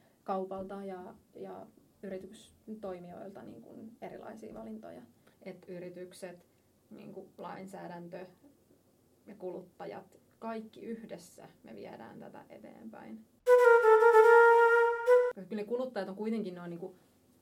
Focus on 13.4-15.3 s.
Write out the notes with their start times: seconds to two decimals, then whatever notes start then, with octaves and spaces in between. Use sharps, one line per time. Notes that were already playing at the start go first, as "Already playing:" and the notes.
13.47 B4
13.58 B4
13.65 A#4
13.82 A4
14.00 A#4
14.12 A4
14.23 A#4
15.07 B4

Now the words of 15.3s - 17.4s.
Kyllä kuluttajat on kuitenkin ne on niin kuin